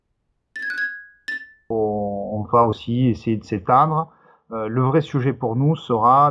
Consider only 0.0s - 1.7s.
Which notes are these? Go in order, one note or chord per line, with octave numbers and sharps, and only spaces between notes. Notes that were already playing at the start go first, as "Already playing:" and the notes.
A6
G#6
F#6
G#6
A6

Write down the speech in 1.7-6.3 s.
on, va aussi essayer de s'étendre. le vrai sujet pour nous sera